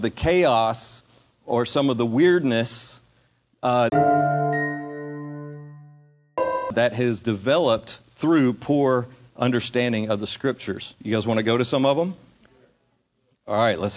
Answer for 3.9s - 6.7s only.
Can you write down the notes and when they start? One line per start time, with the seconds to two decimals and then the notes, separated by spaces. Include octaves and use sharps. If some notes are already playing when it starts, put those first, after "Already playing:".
3.92 D3 E5 F5 F6
4.53 A#6
6.38 C5 B5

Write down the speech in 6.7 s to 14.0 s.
that has developed through poor understanding of the Scriptures. You guys want to go to some of them? All right, let's